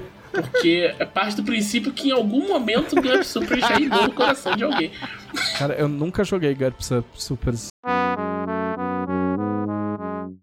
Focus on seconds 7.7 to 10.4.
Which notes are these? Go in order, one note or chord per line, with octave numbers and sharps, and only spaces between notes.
F#2 B3
F#2 G#3
A3
F#2 B3
F#2 C#4
G#2 B3
G#3
F#2 G#3